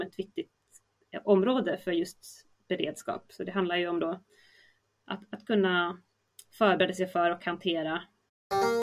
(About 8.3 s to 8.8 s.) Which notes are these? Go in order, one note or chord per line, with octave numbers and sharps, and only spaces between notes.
G3
A#3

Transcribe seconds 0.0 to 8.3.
ett viktigt eh, område för just beredskap. Så det handlar ju om då att, att kunna förbereda sig för och hantera